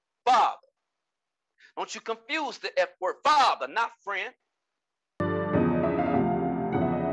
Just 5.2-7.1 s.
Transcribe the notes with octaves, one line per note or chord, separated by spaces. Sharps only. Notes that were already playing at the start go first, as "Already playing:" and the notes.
Already playing: G2 D3 F3 D5
E2 C#3 F3 D#5
E5
F5
E5
D2 C3 F3 F5
E2 C#3 F3 F#5
E5
D#5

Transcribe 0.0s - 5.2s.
Father. Don't you confuse the F word. Father, not friend.